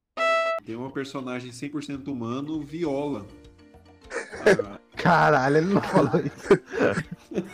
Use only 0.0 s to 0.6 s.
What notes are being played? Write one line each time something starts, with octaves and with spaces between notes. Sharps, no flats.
E5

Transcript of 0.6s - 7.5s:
tem uma personagem 100% humano, Viola. Ah, Caralho, ele não falou isso.